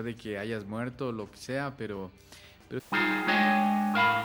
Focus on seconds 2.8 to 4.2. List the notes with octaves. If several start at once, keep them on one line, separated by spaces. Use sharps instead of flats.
G3 D#4 F4 G#4
G#3 A3 D4 C#5 D#5 G5
A2 A#4 F5 B5